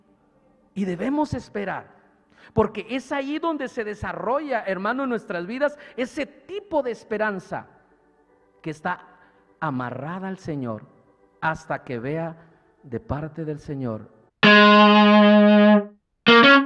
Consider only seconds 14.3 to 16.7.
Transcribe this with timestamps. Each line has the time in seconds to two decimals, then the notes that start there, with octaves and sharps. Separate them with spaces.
14.44 G#3
16.28 A#3
16.44 C#4